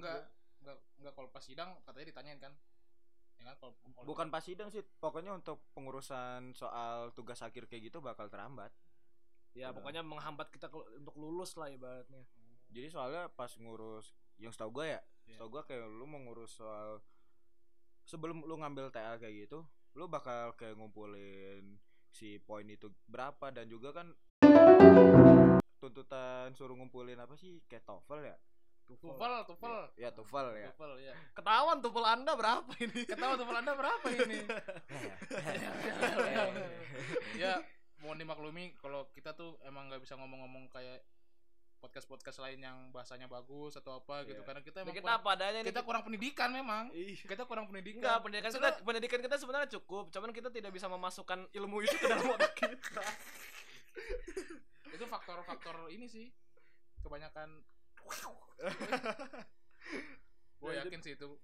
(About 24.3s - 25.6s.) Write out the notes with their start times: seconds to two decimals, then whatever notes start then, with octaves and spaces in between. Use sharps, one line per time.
24.42 D4
24.55 E4
24.67 F#4
24.80 F#2 F#3 G4
24.96 B4
25.13 C2 C3 F#3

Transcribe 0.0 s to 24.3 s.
Enggak enggak enggak kalau pas sidang katanya ditanyain kan ya kan kalau kalau- Bukan pas sidang sih Pokoknya untuk pengurusan soal tugas akhir kayak gitu bakal terhambat ya Udah. pokoknya menghambat kita untuk lulus lah ibaratnya Jadi soalnya pas ngurus Yang setahu gue ya Iya. Setahu gue kayak lu mau ngurus soal Sebelum lu ngambil TA kayak gitu Lu bakal kayak ngumpulin Si poin itu berapa Dan juga kan